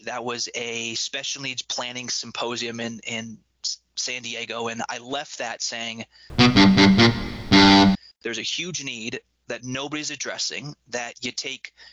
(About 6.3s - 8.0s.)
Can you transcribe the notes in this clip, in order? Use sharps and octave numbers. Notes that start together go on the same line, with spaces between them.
B2
G2
G2
A#2
G2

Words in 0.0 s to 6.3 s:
That was a special needs planning symposium in in San Diego, and I left that saying,